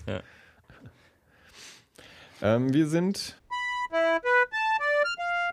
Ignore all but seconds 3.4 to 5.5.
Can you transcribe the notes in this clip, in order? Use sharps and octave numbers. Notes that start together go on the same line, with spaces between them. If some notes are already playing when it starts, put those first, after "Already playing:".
B5
E4
B4
A5
D5
F6
F5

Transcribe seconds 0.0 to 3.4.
Ja. Ähm, wir sind